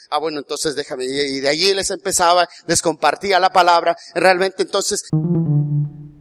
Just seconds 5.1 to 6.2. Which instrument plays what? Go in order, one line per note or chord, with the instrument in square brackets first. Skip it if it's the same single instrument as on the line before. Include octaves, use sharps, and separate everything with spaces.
[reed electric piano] D#3
F3
E3
D3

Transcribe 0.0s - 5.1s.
Ah, bueno, entonces déjame. Y de allí les empezaba, les compartía la palabra. Realmente entonces,